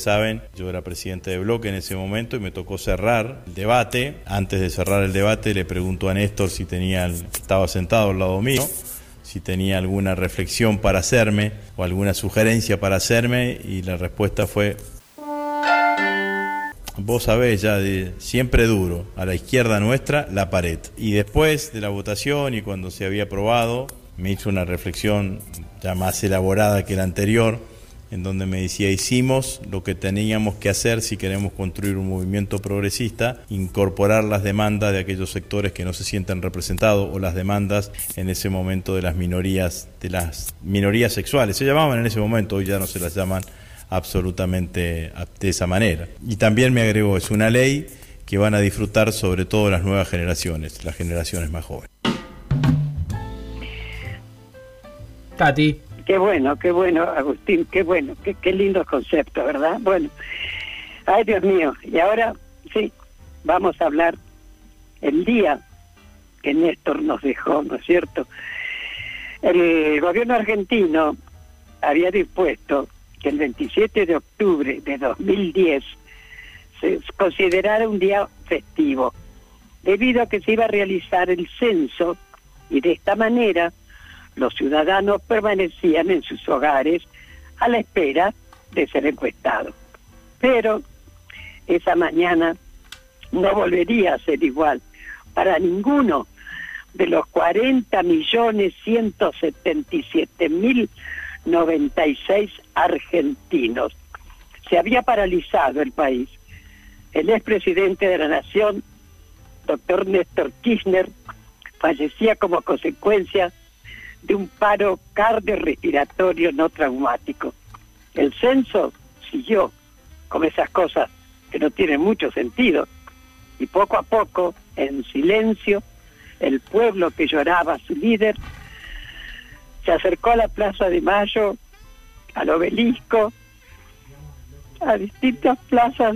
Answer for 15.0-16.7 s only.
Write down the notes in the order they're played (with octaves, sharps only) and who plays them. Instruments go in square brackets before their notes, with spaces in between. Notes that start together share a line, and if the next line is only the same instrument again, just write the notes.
[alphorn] D4
[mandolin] F5 A5 F#6
[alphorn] G3 [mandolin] D4